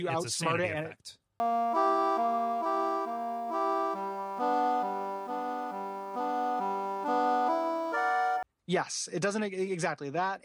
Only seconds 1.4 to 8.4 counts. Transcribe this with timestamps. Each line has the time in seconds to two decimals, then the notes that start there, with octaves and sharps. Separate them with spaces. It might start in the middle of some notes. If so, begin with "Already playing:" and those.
Already playing: A#3
1.73 E4 G4
2.17 A#3
2.61 E4 G4
3.06 A#3
3.50 E4 G4
3.94 G3
4.38 B3 D4
4.82 G3
5.26 B3 D4
5.71 G3
6.15 B3 D4
6.59 G3
7.04 B3 D4
7.48 E4
7.92 A#4 D5 F#5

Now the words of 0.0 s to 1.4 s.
you It's outsmart it. And, effect.